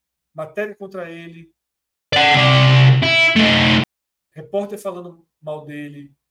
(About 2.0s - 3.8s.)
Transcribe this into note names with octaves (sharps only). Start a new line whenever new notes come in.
D5 F#5
C3 D5
E4
A3 D#4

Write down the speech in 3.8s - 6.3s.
repórter falando mal dele,